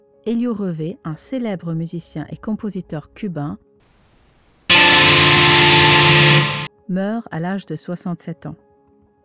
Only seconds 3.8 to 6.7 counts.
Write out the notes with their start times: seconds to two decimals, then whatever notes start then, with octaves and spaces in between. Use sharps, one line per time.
4.70 D3 F3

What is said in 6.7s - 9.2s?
meurt à l'âge de 67 ans.